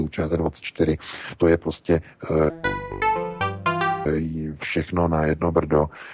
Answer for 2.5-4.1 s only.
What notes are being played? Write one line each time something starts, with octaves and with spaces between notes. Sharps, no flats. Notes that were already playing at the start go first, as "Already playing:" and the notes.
Already playing: E3
G1 B4
G1
A4
F3
G2 G4
E3 F4
G4